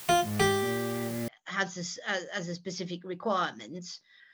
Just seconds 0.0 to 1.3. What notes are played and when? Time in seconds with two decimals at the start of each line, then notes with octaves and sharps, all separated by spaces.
0.09 F4
0.24 G#2
0.40 G4
0.71 A#2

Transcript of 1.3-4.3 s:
has a, has a specific requirement,